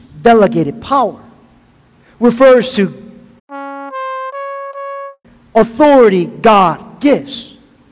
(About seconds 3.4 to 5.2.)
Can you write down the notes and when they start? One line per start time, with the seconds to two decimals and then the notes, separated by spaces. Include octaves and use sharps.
3.51 C#4
3.91 C5
4.32 C#5
4.74 C#5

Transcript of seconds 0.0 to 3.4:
delegated power, refers to